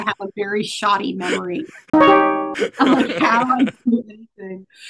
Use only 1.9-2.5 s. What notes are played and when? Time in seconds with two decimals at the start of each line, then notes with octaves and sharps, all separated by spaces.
1.94 D#4
2.01 C#5
2.08 G4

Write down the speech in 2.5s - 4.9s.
of like how I do anything.